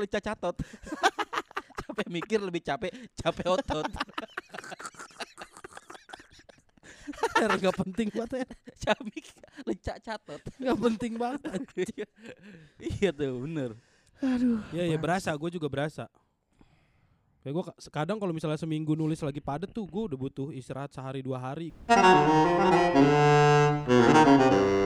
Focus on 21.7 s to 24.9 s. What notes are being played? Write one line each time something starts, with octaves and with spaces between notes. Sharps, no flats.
A#3
G3
F#3
D3
D#3
F3
G3
F#3
E3
F3
C#3
D3
B2
A#2
D3
D#3
C#3
C3
G2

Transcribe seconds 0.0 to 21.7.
lecap catot capek mikir lebih capek capek otot Her, gak penting banget ya. camik lecap catot Gak penting banget. iya tuh bener Ya ya berasa, gue juga berasa. Kayak gue kadang kalau misalnya seminggu nulis lagi padet tuh gue udah butuh istirahat sehari dua hari